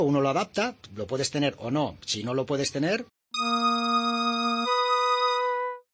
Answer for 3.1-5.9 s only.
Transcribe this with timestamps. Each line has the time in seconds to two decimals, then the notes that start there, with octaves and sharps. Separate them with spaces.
3.34 A#3 D#6
4.66 B4